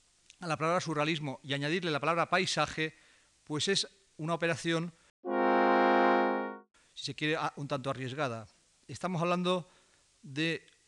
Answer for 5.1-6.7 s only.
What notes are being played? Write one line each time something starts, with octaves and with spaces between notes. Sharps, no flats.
G#3 C4 F4 F#4 A#4